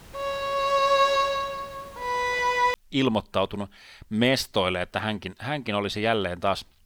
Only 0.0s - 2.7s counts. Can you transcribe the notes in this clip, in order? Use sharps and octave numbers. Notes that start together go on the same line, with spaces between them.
C#5
B4